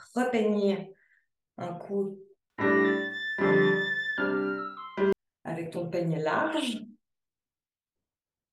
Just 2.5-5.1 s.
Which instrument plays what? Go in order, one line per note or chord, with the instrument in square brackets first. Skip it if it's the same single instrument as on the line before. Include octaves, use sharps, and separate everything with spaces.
[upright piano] A2 G3 D4 [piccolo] A#6
[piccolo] A6
A6
[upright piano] F2 D3 G3
[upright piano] C3 G3 D4 [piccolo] F6
[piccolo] F6
E6
C6
[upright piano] G3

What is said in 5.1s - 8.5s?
avec ton peigne large.